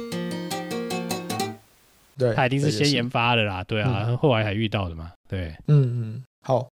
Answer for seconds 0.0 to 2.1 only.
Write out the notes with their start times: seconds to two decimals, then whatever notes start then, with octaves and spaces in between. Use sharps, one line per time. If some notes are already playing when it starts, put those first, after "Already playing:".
Already playing: A#3
0.12 F3
0.31 D#4
0.51 F3 G4
0.71 A#3 F#4
0.90 F3 F#4
1.09 D#4 F#4
1.30 A2 F#4
1.39 G4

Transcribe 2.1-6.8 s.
对，他一定是先研发的啦，对啊，嗯、后来才遇到的嘛，对，嗯嗯，好。